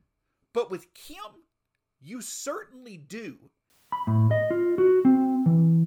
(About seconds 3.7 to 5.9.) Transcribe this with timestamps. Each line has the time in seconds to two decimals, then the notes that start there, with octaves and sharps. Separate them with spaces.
3.92 B5
4.07 A2
4.31 D#5
4.51 F4
4.78 F#4
5.05 C4
5.46 E3